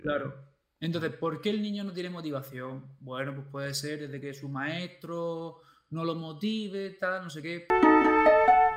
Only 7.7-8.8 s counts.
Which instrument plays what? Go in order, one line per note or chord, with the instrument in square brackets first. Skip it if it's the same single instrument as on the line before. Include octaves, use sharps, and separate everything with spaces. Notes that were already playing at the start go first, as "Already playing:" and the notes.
Already playing: [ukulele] F#4 [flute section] A4
[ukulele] D#4
D#4
D#5
F#5